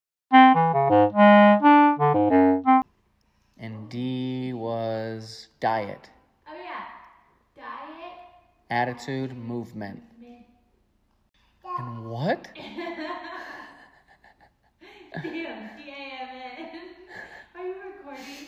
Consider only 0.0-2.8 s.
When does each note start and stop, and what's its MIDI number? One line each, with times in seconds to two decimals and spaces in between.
0.33 0.52 60
0.55 0.73 52
0.74 0.90 49
0.90 1.05 44
1.13 1.54 56
1.63 1.91 62
1.99 2.14 50
2.14 2.30 44
2.30 2.54 42
2.67 2.78 60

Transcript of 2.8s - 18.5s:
and D was diet. Oh yeah. Diet. Attitude, movement, and what? Damn. D-A-M-N. Are you recording?